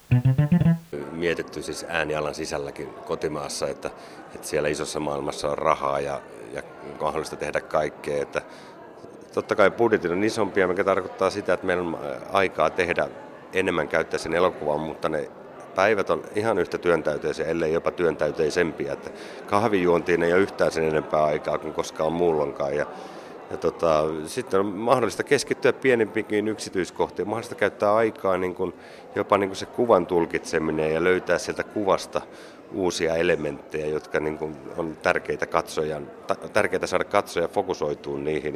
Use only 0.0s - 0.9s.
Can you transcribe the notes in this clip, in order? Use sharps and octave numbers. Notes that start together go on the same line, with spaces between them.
B2
C3
D3
F3
D3
E3